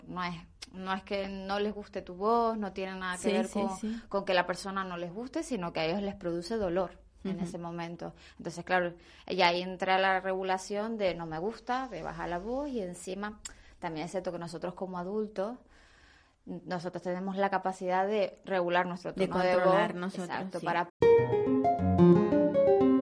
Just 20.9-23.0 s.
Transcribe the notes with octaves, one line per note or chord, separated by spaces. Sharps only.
A#4
B2
G#4
C4
F5
F#2
F3
G#3
D4
C#5
G4
C4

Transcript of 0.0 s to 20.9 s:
No es, no es que no les guste tu voz, no tiene nada que Sí, ver sí, con, sí. con que la persona no les guste, sino que a ellos les produce dolor en ese momento. Entonces, claro, y ahí entra la regulación de no me gusta, de bajar la voz y encima también es cierto que nosotros como adultos nosotros tenemos la capacidad de regular nuestro tono de, controlar voz, nosotros, exacto, sí, para